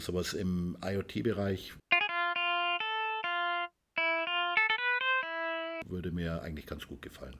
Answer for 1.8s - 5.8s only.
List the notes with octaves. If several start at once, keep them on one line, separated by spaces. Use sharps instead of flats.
F4
G#4
F4
F4
A4
F4
E4
F4
A4
A4
B4
C5
E4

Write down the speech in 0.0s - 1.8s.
sowas im IoT-Bereich